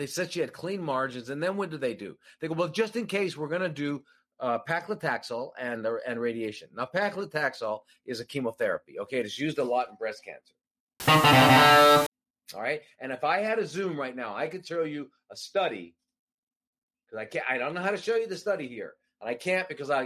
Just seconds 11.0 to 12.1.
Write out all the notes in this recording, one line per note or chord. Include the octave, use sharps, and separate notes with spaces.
D#3
D3
C3
D3
C3
D3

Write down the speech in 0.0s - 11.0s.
They said she had clean margins, and then what do they do? They go, well, just in case, we're going to do uh, paclitaxel and uh, and radiation. Now, paclitaxel is a chemotherapy. Okay, it's used a lot in breast cancer.